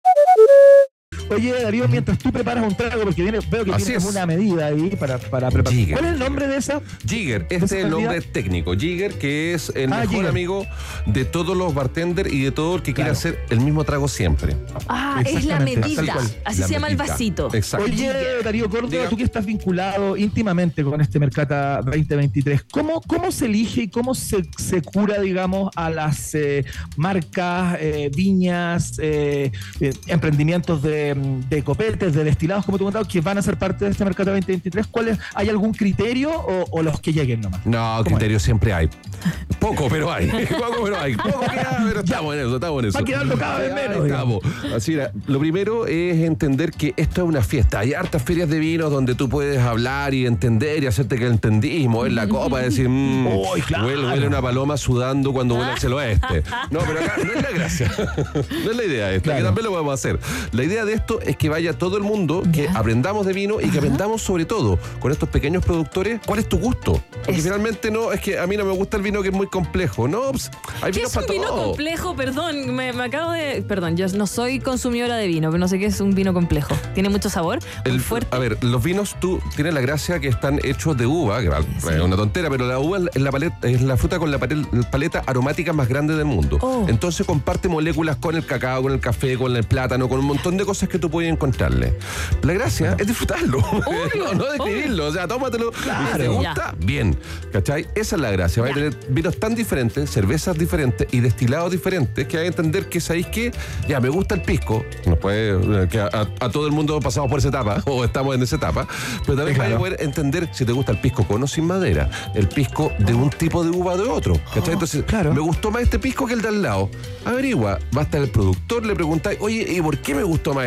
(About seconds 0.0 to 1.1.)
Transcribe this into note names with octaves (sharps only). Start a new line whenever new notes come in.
F#5
D5
F#5
A4
C#5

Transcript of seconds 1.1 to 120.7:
Oye, Darío, mientras tú preparas un trago, porque viene, veo que Así tienes es. una medida ahí para, para preparar. Jigger. ¿Cuál es el nombre de esa? Jigger, ¿De este es el nombre técnico. Jigger, que es el Ah, mejor Jigger. amigo de todos los bartenders y de todo el que quiere Claro. hacer el mismo trago siempre. Ah, es la medida. Así La se llama el vasito. Exacto. Oye, Darío Córdoba, Diga. tú que estás vinculado íntimamente con este Mercata 2023, ¿cómo, cómo se elige y cómo se, se cura, digamos, a las eh, marcas, eh, viñas, eh, emprendimientos de, de copetes, de destilados, como tú contabas, que van a ser parte de este Mercata 2023? ¿Cuál es- ¿Hay algún criterio o, o los que lleguen nomás? No, criterio siempre hay. Poco, pero hay. Poco, pero hay. Poco queda, pero estamos en eso, estamos en eso. Va quedando cada vez menos, Estamos. Así era. Lo primero es entender que esto es una fiesta. Hay hartas ferias de vinos donde tú puedes hablar y entender y hacerte que entendís, mover la copa y decir, mmm, Uy, claro. huele, huele una paloma sudando cuando vuela hacia el oeste. No, pero acá no es la gracia. No es la idea esta, que también lo podemos hacer. La idea de esto es que vaya todo el mundo, que aprendamos de vino y que aprendamos sobre todo con estos pequeños productores cuál es tu gusto. Porque finalmente no, es que a mí no me gusta el vino que es muy complejo. No, pues, hay ¿Qué vinos es un para vino todo. complejo? Perdón, me, me acabo de. Perdón, yo no soy consumidora de vino, pero no sé qué es un vino complejo. ¿Tiene mucho sabor? El- fuerte. A ver, los vinos tú tienes la gracia que están hechos de uva, que es una tontera, pero la uva es la, paleta, es la fruta con la paleta, aromática más grande del mundo. Oh. Entonces comparte moléculas con el cacao, con el café, con el plátano, con un montón de cosas que tú puedes encontrarle. La gracia es disfrutarlo, no, no describirlo. O sea, tómatelo. y si te gusta, bien. ¿Cachai? Esa es la gracia. Va a tener vinos tan diferentes, cervezas diferentes y destilados diferentes que hay que entender que sabéis que ya me gusta el pisco. Nos puede, eh, que a, a- a todo el mundo pasamos por esa etapa o estamos en esa etapa, pero también Claro. hay que poder entender si te gusta el pisco con o sin madera, el pisco de un tipo de uva o de otro. ¿Cachai? Entonces, me gustó más este pisco que el de al lado. Averigua, va a estar el productor, le preguntáis, oye, ¿y por qué me gustó más